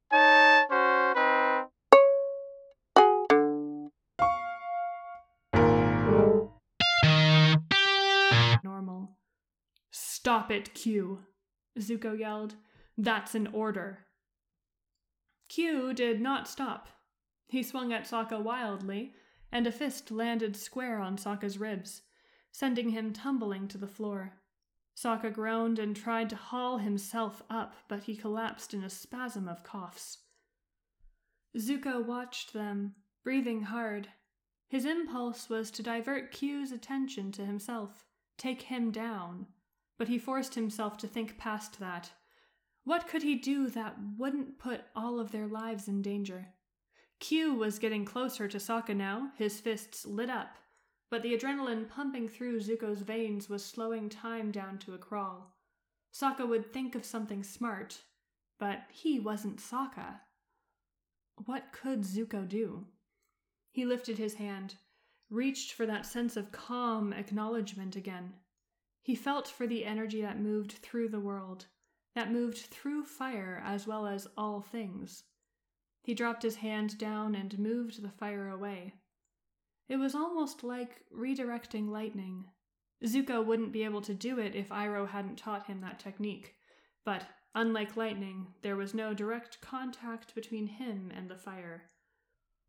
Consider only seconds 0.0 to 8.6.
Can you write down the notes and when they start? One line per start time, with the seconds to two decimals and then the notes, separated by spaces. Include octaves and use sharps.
0.12 D#4 C#5 A5
0.71 C#4 F#4 C5
1.15 C4 D#4 B4
1.92 C#5
2.96 F#4 G#4
3.30 D3
4.19 F5 C#6
5.53 G#1 A#2 A#4
6.05 G3 G#3 A4
6.81 F5
7.03 D#3
7.72 G4
8.32 A#2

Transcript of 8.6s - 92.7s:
normal. Stop it, Q! Zuko yelled. That's an order. Q did not stop. He swung at Sokka wildly, and a fist landed square on Sokka's ribs, sending him tumbling to the floor. Sokka groaned and tried to haul himself up, but he collapsed in a spasm of coughs. Zuko watched them, breathing hard. His impulse was to divert Q's attention to himself, take him down, but he forced himself to think past that. What could he do that wouldn't put all of their lives in danger? Q was getting closer to Sokka now, his fists lit up but the adrenaline pumping through Zuko's veins was slowing time down to a crawl. Sokka would think of something smart, but he wasn't Sokka. What could Zuko do? He lifted his hand, reached for that sense of calm acknowledgement again. He felt for the energy that moved through the world, that moved through fire as well as all things. He dropped his hand down and moved the fire away. It was almost like redirecting lightning. Zuko wouldn't be able to do it if Iroh hadn't taught him that technique, but unlike lightning, there was no direct contact between him and the fire.